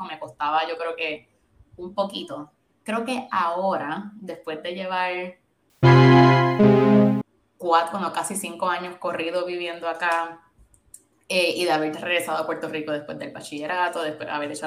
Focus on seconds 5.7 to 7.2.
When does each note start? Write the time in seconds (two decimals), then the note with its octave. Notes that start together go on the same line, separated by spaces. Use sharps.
5.82 C3 F4 G#5 B5 C6 C7
6.59 C3 G#3